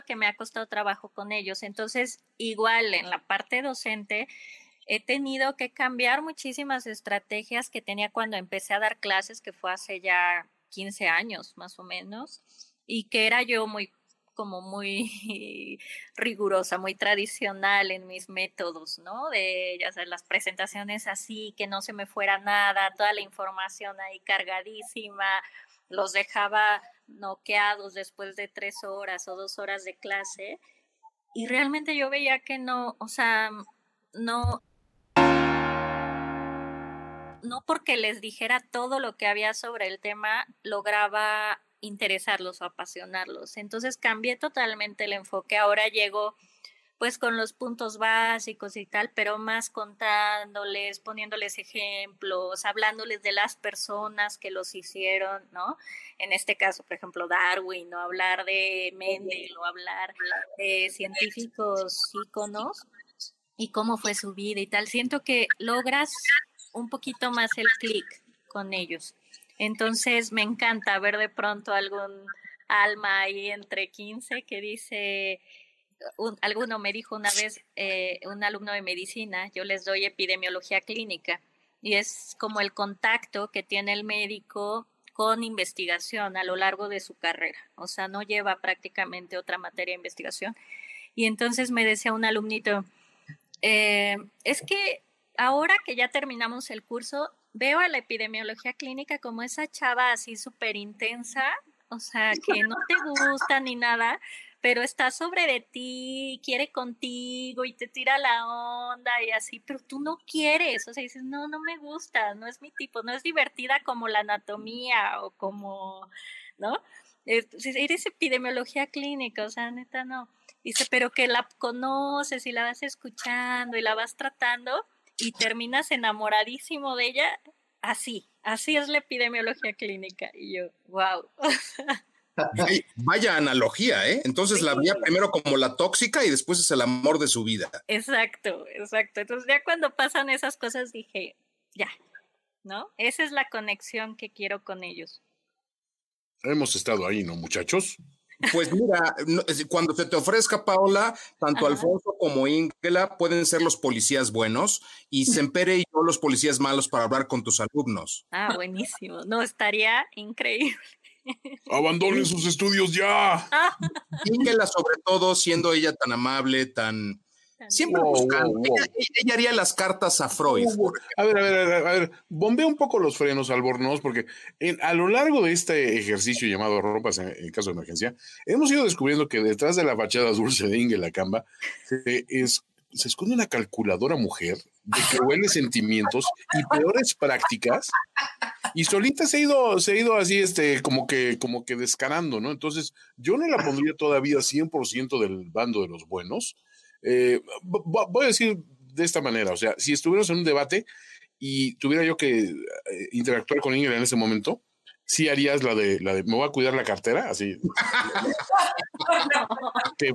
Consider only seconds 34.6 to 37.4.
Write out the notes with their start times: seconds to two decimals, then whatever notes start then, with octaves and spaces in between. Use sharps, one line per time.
35.16 D#2 C#4 F4 A5 A#5 E7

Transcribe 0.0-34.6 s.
que me ha costado trabajo con ellos. Entonces, igual en la parte docente, he tenido que cambiar muchísimas estrategias que tenía cuando empecé a dar clases, que fue hace ya 15 años más o menos, y que era yo muy como muy rigurosa, muy tradicional en mis métodos, ¿no? De ya sabes, las presentaciones así, que no se me fuera nada, toda la información ahí cargadísima, los dejaba noqueados después de tres horas o dos horas de clase. Y realmente yo veía que no, o sea, no,